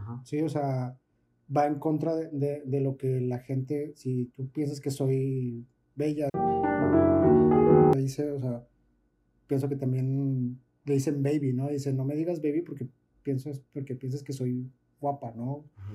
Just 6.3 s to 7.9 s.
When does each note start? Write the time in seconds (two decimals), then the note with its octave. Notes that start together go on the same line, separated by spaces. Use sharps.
6.34 F#1 G4
6.63 D4
6.78 F#2 C#3
6.93 E4
7.22 D#2 F#4
7.51 G#4
7.66 D#3 F#3 B3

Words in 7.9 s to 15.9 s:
dice, o sea, pienso que también le dicen baby, ¿no? Dice, no me digas baby porque piensas, porque piensas que soy guapa, ¿no?